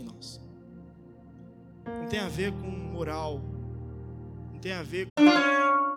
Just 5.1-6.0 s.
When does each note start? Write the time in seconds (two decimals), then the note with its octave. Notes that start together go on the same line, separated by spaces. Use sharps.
5.17 D4
5.26 F4
5.36 C#4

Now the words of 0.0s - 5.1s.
nós. Não tem a ver com moral, não tem a ver